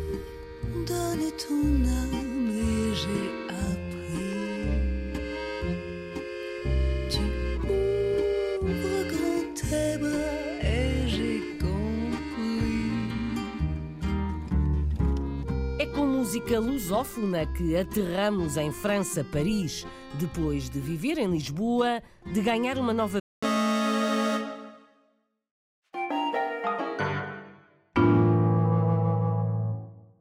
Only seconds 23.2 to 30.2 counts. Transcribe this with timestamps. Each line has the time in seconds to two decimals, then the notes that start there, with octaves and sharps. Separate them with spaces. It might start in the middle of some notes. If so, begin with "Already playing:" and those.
23.42 A3 C#4 D#5
25.94 F4 G5
26.10 D4 E5 G5 A#5
26.33 B3 A#4 E5 G5
26.64 G#3 F5 A5 D#6
26.78 C#4 E4 G#4
26.99 G2 D3 F#6
27.96 F#2 A2 E3 B3 D4 F4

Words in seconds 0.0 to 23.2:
Lusófona que aterramos em França, Paris, depois de viver em Lisboa, de ganhar uma nova